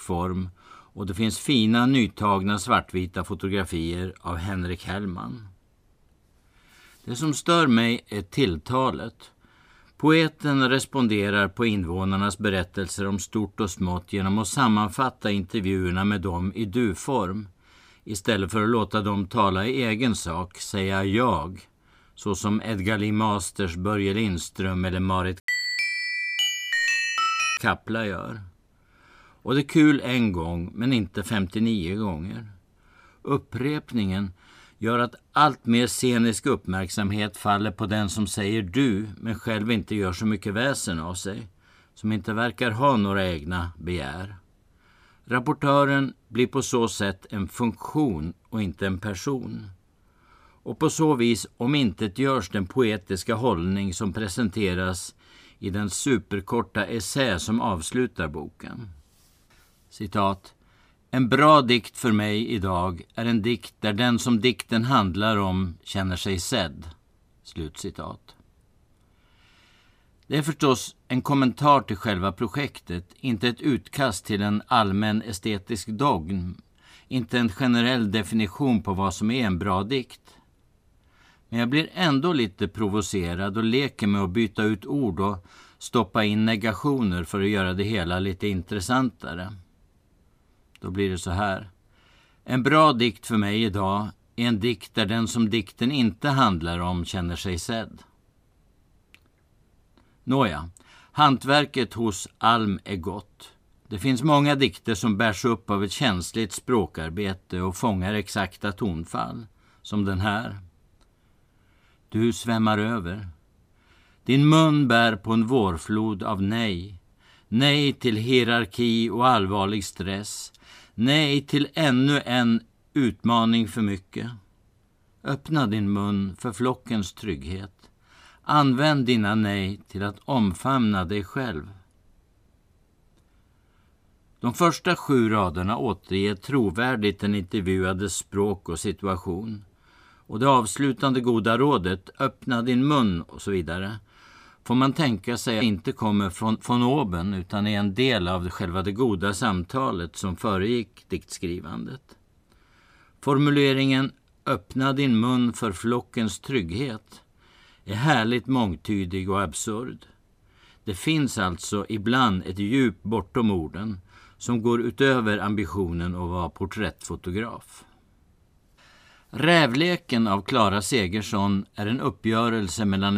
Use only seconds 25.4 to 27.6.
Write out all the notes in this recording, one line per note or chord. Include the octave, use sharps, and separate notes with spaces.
B6
D7
F#7
A#6
E7
E6
D#7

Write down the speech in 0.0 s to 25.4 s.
form och det finns fina nytagna svartvita fotografier av Henrik Hellman. Det som stör mig är tilltalet. Poeten responderar på invånarnas berättelser om stort och smått genom att sammanfatta intervjuerna med dem i du-form istället för att låta dem tala i egen sak, säga jag, så som Edgar Lee Masters, Börje Lindström eller Marit